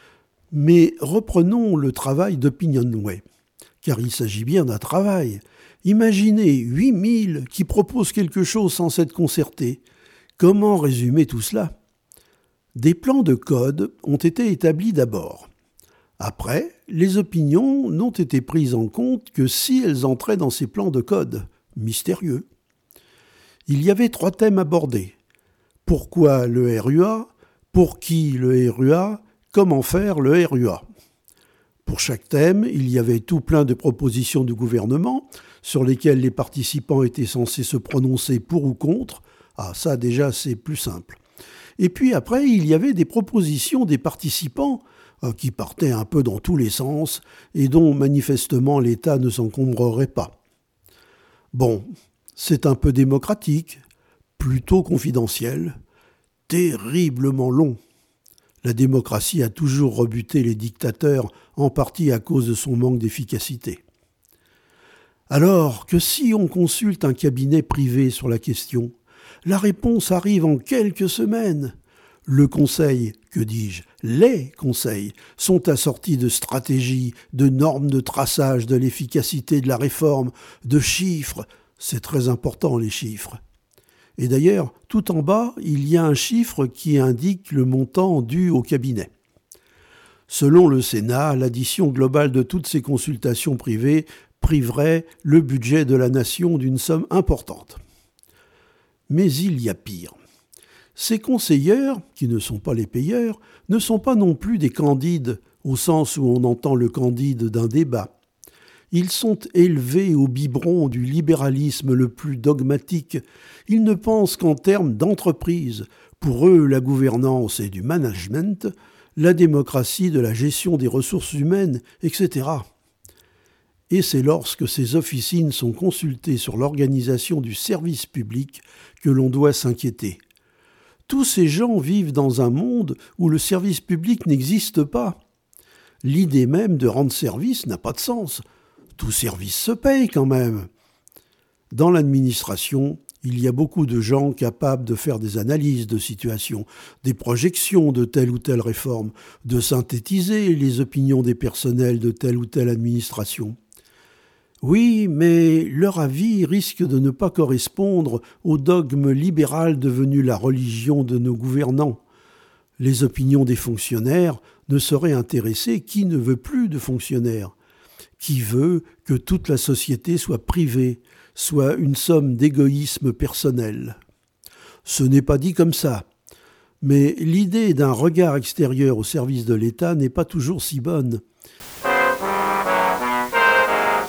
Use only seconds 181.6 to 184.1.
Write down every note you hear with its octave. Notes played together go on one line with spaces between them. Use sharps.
C#3 F#3 B3 C5
F2 G#2 D#3 G3
F#2 A2 E3 F#3
B2
F2 A2 G#3 A#4 C5
G#2 C3 F#3 G#3 A#3 D#4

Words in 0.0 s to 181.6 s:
Mais reprenons le travail d'Opinionway, car il s'agit bien d'un travail. Imaginez 8000 qui proposent quelque chose sans s'être concertés. Comment résumer tout cela? Des plans de code ont été établis d'abord. Après, les opinions n'ont été prises en compte que si elles entraient dans ces plans de code. Mystérieux. Il y avait trois thèmes abordés. Pourquoi le RUA Pour qui le RUA Comment faire le RUA Pour chaque thème, il y avait tout plein de propositions du gouvernement sur lesquelles les participants étaient censés se prononcer pour ou contre. Ah, ça déjà, c'est plus simple. Et puis après, il y avait des propositions des participants euh, qui partaient un peu dans tous les sens et dont manifestement l'État ne s'encombrerait pas. Bon, c'est un peu démocratique, plutôt confidentiel, terriblement long. La démocratie a toujours rebuté les dictateurs, en partie à cause de son manque d'efficacité. Alors que si on consulte un cabinet privé sur la question, la réponse arrive en quelques semaines. Le conseil, que dis-je, les conseils sont assortis de stratégies, de normes de traçage de l'efficacité de la réforme, de chiffres. C'est très important les chiffres. Et d'ailleurs, tout en bas, il y a un chiffre qui indique le montant dû au cabinet. Selon le Sénat, l'addition globale de toutes ces consultations privées priverait le budget de la nation d'une somme importante. Mais il y a pire. Ces conseilleurs, qui ne sont pas les payeurs, ne sont pas non plus des candides, au sens où on entend le candide d'un débat. Ils sont élevés au biberon du libéralisme le plus dogmatique. Ils ne pensent qu'en termes d'entreprise. Pour eux, la gouvernance et du management, la démocratie de la gestion des ressources humaines, etc. Et c'est lorsque ces officines sont consultées sur l'organisation du service public que l'on doit s'inquiéter. Tous ces gens vivent dans un monde où le service public n'existe pas. L'idée même de rendre service n'a pas de sens tout service se paye quand même. Dans l'administration, il y a beaucoup de gens capables de faire des analyses de situation, des projections de telle ou telle réforme, de synthétiser les opinions des personnels de telle ou telle administration. Oui, mais leur avis risque de ne pas correspondre au dogme libéral devenu la religion de nos gouvernants. Les opinions des fonctionnaires ne sauraient intéresser qui ne veut plus de fonctionnaires qui veut que toute la société soit privée, soit une somme d'égoïsme personnel. Ce n'est pas dit comme ça, mais l'idée d'un regard extérieur au service de l'État n'est pas toujours si bonne.